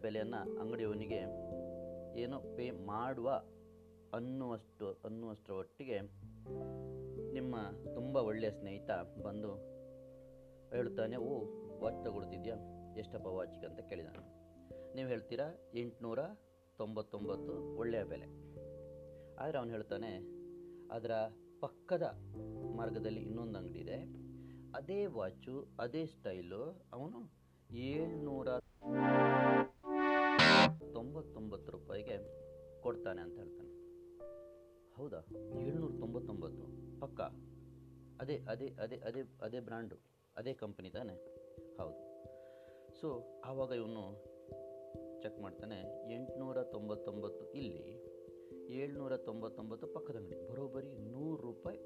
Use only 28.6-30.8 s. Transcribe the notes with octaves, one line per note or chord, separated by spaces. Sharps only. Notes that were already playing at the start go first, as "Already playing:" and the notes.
C3 A#3 D4
D4 F#4
D#2 G3 C4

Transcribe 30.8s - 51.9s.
ತೊಂಬತ್ತೊಂಬತ್ತು ರೂಪಾಯಿಗೆ ಕೊಡ್ತಾನೆ ಅಂತ ಹೇಳ್ತಾನೆ. ಹೌದಾ? ಏಳ್ನೂರ ತೊಂಬತ್ತೊಂಬತ್ತು? ಪಕ್ಕ? ಅದೇ ಅದೇ ಅದೇ ಅದೇ ಅದೇ ಬ್ರ್ಯಾಂಡು ಅದೇ ಕಂಪನಿ ತಾನೆ? ಹೌದು. ಸೊ ಆವಾಗ ಇವನು ಚೆಕ್ ಮಾಡ್ತಾನೆ ಎಂಟುನೂರ ತೊಂಬತ್ತೊಂಬತ್ತು ಇಲ್ಲಿ ಏಳ್ನೂರ ತೊಂಬತ್ತೊಂಬತ್ತು ಪಕ್ಕದ ಅಂಗಡಿ. ಬರೋಬ್ಬರಿ ನೂರು ರೂಪಾಯಿ